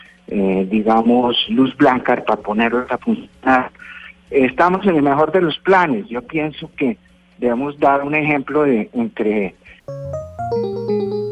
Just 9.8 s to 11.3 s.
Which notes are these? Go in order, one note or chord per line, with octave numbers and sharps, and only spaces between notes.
C#3 C#5
F2
D#5
F2
A#2 F5
G#3 A#4
G4
A#2 A#4
G#3 G#4
G4
A#2
G#4